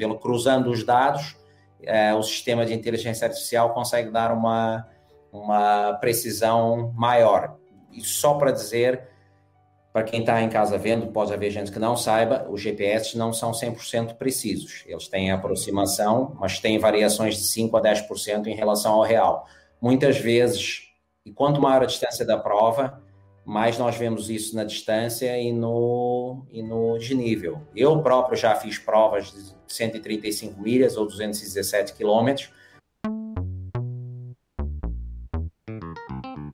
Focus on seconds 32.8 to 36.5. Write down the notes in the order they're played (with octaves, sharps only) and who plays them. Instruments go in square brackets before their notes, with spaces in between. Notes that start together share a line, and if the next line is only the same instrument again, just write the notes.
[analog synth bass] A3
F#2
B2
D2
A#1
E2
[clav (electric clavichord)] A2
E2
A#4
C2
C4
D2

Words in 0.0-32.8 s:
Ele cruzando os dados, é, o sistema de inteligência artificial consegue dar uma, uma precisão maior. E só para dizer para quem está em casa vendo, pode haver gente que não saiba, os GPS não são 100% precisos. Eles têm aproximação, mas têm variações de 5% a 10% em relação ao real. Muitas vezes, e quanto maior a distância da prova, mais nós vemos isso na distância e no, e no desnível. Eu próprio já fiz provas de 135 milhas ou 217 quilômetros,